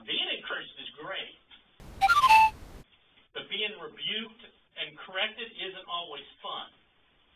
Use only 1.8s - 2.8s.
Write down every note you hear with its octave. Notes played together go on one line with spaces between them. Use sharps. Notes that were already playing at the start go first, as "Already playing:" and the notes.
G5
F6
D6
C6
A5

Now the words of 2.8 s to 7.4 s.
but being rebuked and corrected isn't always fun.